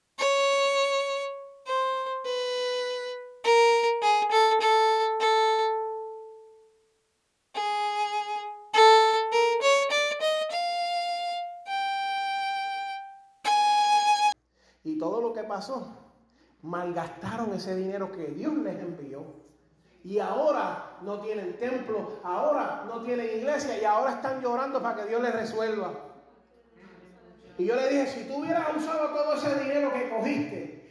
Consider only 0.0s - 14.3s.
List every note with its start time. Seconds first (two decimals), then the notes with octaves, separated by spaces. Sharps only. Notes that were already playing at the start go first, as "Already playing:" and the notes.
0.19 C#5
1.66 C5
2.26 B4
3.44 A#4
4.02 G#4
4.31 A4
4.61 A4
5.20 A4
7.55 G#4
8.74 A4
9.32 A#4
9.62 C#5
9.91 D5
10.21 D#5
10.50 F5
11.68 G5
13.45 G#5